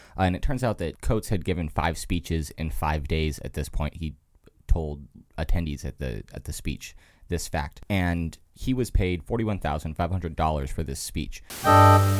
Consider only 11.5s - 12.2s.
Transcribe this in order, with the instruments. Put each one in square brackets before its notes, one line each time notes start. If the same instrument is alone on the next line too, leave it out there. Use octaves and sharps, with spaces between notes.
[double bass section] G2 [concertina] D4 A4 D#5 G5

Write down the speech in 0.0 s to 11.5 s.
Uh, and it turns out that Coates had given five speeches in five days. At this point, he told attendees at the at the speech this fact, and he was paid forty one thousand five hundred dollars for this speech